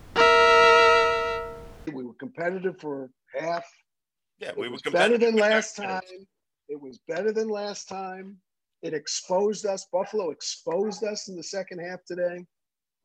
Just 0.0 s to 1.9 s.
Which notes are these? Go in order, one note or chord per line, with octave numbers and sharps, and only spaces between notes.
A#4 E5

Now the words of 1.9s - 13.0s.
We were competitive for half. yeah, we it were was better than last time. It was better than last time. It exposed us. Buffalo exposed us in the second half today.